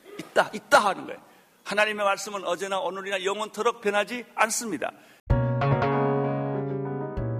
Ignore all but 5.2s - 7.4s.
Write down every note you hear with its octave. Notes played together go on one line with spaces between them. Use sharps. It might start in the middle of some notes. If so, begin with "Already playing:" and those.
B2 A#3 C#4
C#3
B2 A#3 C#4
C#3
G#3 B3
G#3
G3
G3
G#3 B3
B3 D#4
A#2 C#4 E4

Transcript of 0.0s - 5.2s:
있다, 있다 하는 거예요. 하나님의 말씀은 어제나 오늘이나 영원토록 변하지 않습니다.